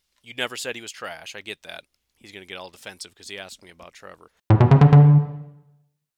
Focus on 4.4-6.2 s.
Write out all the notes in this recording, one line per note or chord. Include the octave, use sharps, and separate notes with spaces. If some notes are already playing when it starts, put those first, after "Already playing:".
A2
B2
C#3
D3
D3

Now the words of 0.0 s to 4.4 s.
You never said he was trash. I get that. He's going to get all defensive because he asked me about Trevor.